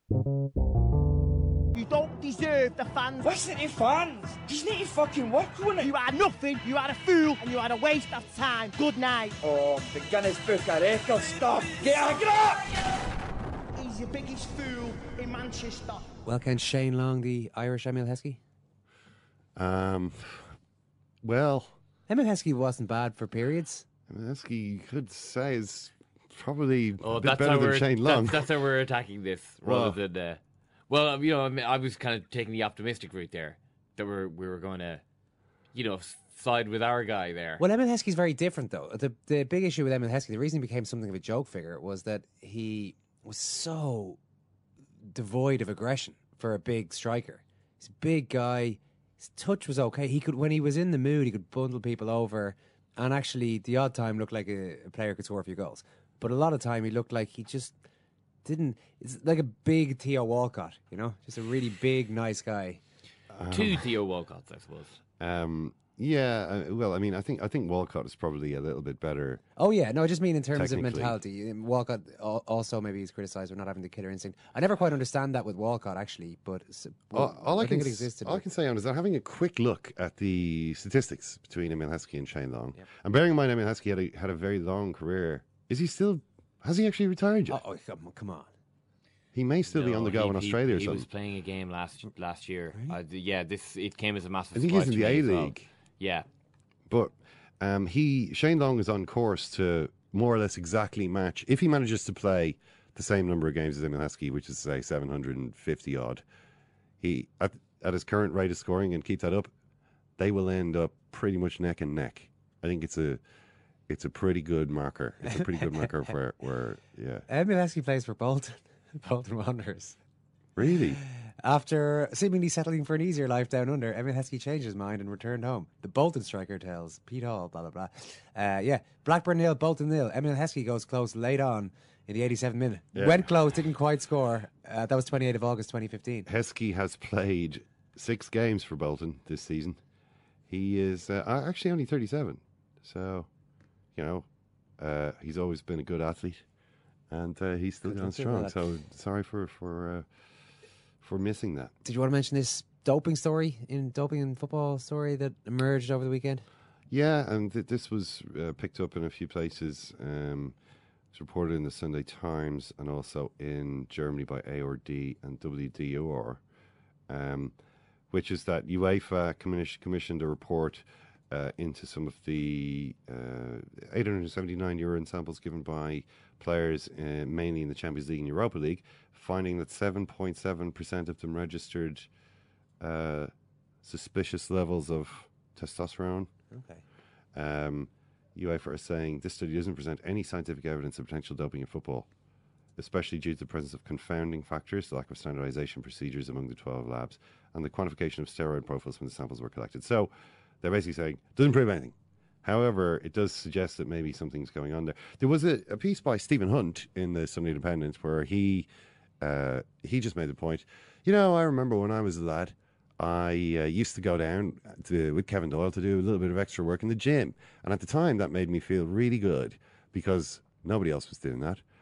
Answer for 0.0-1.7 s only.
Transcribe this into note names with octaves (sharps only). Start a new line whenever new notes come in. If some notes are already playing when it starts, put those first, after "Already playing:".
G#2 C3
C#3
G1 C2 C3
B1 A#2
A#1 E2 D3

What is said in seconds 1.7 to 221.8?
You don't deserve the fans. Listen to fans. You need to fucking work on it. You are nothing. You are a fool, and you are a waste of time. Good night. Oh, the Guinness Book of Records stuff. Get a grip! He's the biggest fool in Manchester. Well, can Shane Long, the Irish Emil Heskey? Um, well, Emil Heskey wasn't bad for periods. Emil Heskey, you could say, is probably Oh, a bit that's better how than we're Shane Long. That's, that's how we're attacking this, Well- rather than. Uh, well, you know, I, mean, I was kind of taking the optimistic route there. That we're we were going to, you know, side with our guy there. Well, Emil Heskey's very different, though. The the big issue with Emil Heskey, the reason he became something of a joke figure, was that he was so devoid of aggression for a big striker. He's a big guy. His touch was okay. He could, when he was in the mood, he could bundle people over, and actually, the odd time looked like a, a player could score a few goals. But a lot of time, he looked like he just didn't. It's like a big Theo Walcott, you know, just a really big, nice guy. Two Theo Walcotts, I suppose. Um, yeah, uh, well, I mean, I think I think Walcott is probably a little bit better. Oh yeah, no, I just mean in terms of mentality. Um, Walcott also maybe he's criticised for not having the killer instinct. I never quite understand that with Walcott actually, but s- All, all I, I think can, it existed. All I can say on is that having a quick look at the statistics between Emil Heskey and Shane Long, and bearing in mind Emil Heskey had a, had a very long career. Is he still? Has he actually retired yet? Oh, come, come on. He may still be on the go he- in he- Australia or he was playing a game last last year. Uh, yeah, this it came as a massive. I think he's in the me as A well. League. Yeah, But um, he Shane Long is on course to more or less exactly match if he manages to play the same number of games as Emil which is say seven hundred and fifty odd. He at at his current rate of scoring and keep that up, they will end up pretty much neck and neck. I think it's a it's a pretty good marker. It's a pretty good marker for where yeah. Emil plays for Bolton, Bolton Wanderers. Really? After seemingly settling for an easier life down under, Emil Heskey changed his mind and returned home. The Bolton striker tells Pete Hall, blah, blah, blah. Uh, yeah, Blackburn nil, Bolton nil. Emil Heskey goes close late on in the 87th minute. Yeah. Went close, didn't quite score. Uh, that was 28th of August 2015. Heskey has played six games for Bolton this season. He is uh, actually only 37. So, you know, uh, he's always been a good athlete. And uh, he's still going strong. So sorry for for for missing that. Did you want to mention this doping story in doping and football story that emerged over the weekend? Yeah, and th- this was uh, picked up in a few places. Um, it's reported in the Sunday Times and also in Germany by ARD and WDR, um, which is that UEFA commission- commissioned a report uh, into some of the uh, 879 urine samples given by players, uh, mainly in the Champions League and Europa League, finding that 7.7% of them registered uh, suspicious levels of testosterone. Okay. Um, UEFA are saying this study doesn't present any scientific evidence of potential doping in football, especially due to the presence of confounding factors, the lack of standardization procedures among the 12 labs, and the quantification of steroid profiles when the samples were collected. So they're basically saying doesn't prove anything. However, it does suggest that maybe something's going on there. There was a, a piece by Stephen Hunt in the Sunday Independent where he uh, he just made the point. You know, I remember when I was a lad, I uh, used to go down to, with Kevin Doyle to do a little bit of extra work in the gym, and at the time that made me feel really good because nobody else was doing that.